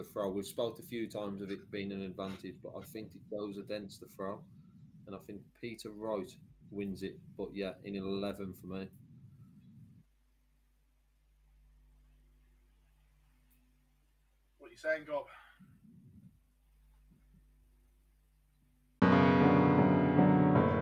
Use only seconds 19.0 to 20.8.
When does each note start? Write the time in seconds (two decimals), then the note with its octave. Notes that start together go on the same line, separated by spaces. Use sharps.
19.02 F#2 B2
19.12 C#3
19.23 B2
19.41 D3 F#3
19.79 F#2
20.17 D3 F#3
20.55 F#1 A2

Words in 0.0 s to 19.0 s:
throw. We've spoke a few times of it being an advantage, but I think it goes against the throw, and I think Peter Wright wins it. But yeah, in eleven for me. What are you saying, Gob?